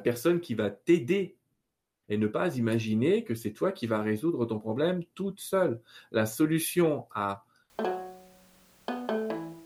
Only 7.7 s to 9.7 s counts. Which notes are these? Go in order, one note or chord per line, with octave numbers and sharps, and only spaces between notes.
A3
F#3
B3
A3
E3